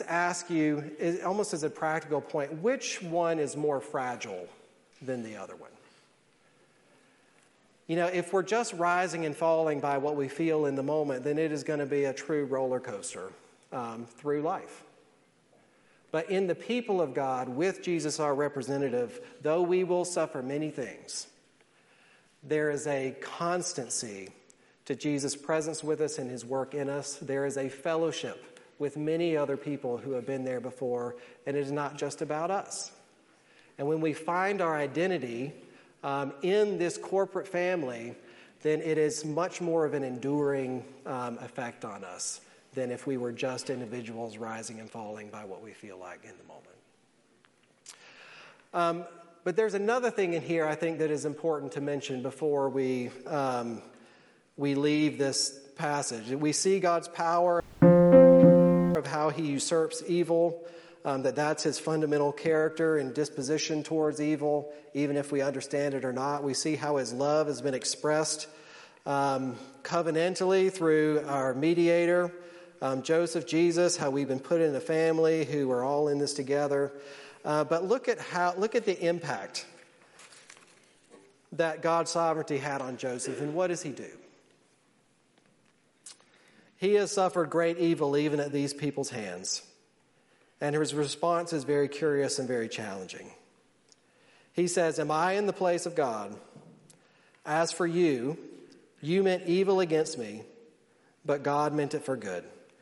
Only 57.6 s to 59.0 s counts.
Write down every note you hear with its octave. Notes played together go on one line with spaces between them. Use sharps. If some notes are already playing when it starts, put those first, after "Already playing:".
F3
C4
F3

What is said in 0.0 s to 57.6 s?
ask you, almost as a practical point, which one is more fragile than the other one? You know, if we're just rising and falling by what we feel in the moment, then it is going to be a true roller coaster um, through life. But in the people of God, with Jesus our representative, though we will suffer many things, there is a constancy to Jesus' presence with us and his work in us. There is a fellowship with many other people who have been there before, and it is not just about us. And when we find our identity um, in this corporate family, then it is much more of an enduring um, effect on us than if we were just individuals rising and falling by what we feel like in the moment. Um, but there's another thing in here I think that is important to mention before we, um, we leave this passage. We see God's power